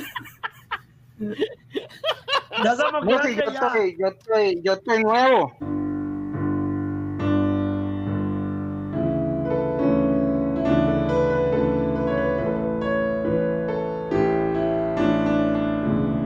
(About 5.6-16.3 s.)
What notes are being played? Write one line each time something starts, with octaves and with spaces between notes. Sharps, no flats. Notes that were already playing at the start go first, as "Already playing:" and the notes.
Already playing: G1 G2 D3
G1 G2 D3
G1 G2 D3 D4
G1 G2 D3
D2 C#3 E3 E4
B4
A4
D2 C#3 E3 C#4
E4
D2 C#3 E3 D4
A4
B4
B4
D2 C#3 E3 A4
B4
C#5
B4
A1 A2 E3 B4
A4
B4
C#5
A1 A2 E3 B4
A4
A1 A2 E3 G4
E4
A1 A2 E3 D4
D4
D4
E1 D2 C#3 E3